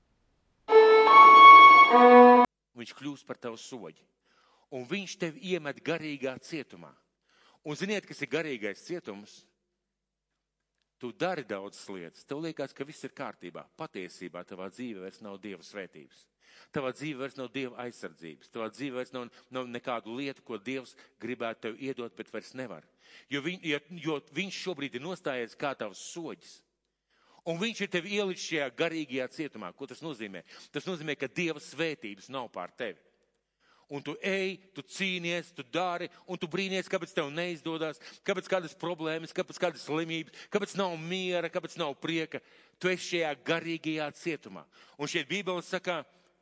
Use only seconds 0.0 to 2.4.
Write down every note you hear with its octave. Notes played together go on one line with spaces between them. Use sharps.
A4
C#6
B3